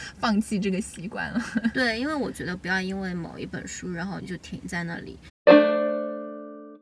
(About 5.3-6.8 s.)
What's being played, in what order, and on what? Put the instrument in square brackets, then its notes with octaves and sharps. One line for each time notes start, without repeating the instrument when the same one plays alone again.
[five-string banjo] A3 D4 G#4 C5 D5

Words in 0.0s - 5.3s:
放弃这个习惯了。对，因为我觉得不要因为某一本书，然后你就停在那里。